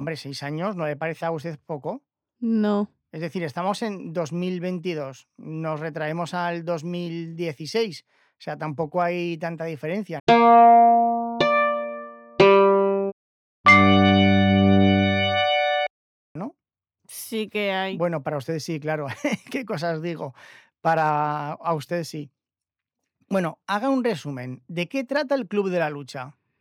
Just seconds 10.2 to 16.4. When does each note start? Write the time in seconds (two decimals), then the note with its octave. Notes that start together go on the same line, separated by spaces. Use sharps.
10.28 A#3
11.40 D5
12.40 G3
13.66 G2 D5 F#5 D6 C7